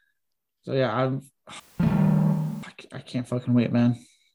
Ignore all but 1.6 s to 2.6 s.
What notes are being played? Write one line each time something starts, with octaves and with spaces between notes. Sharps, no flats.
D#3 F3 G3 A3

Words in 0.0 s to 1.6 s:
So yeah, I'm